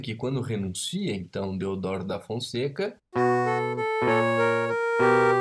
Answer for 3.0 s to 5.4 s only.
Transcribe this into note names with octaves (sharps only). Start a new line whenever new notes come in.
B2 F#4
A4
A4
B2
A#2 C#5
A#4
A#4
B2 G4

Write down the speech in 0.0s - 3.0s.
que quando renuncia então Deodoro da Fonseca,